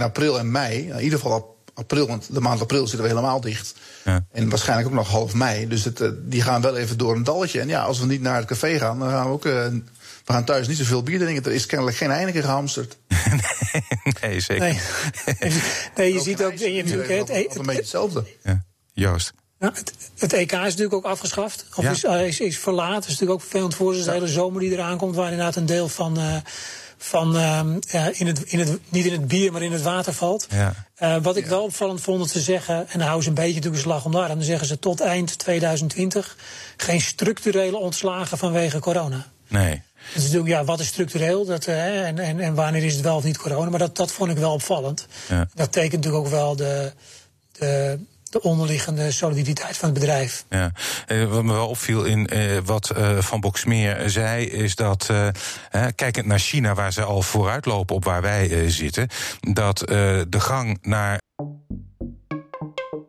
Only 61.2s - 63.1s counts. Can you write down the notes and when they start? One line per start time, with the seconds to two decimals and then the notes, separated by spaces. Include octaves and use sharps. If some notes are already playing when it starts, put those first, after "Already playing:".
61.39 D3
61.70 G1
62.01 G1
62.31 D#3 C#5
62.54 C5
62.61 D#3
62.78 C5
62.93 D#3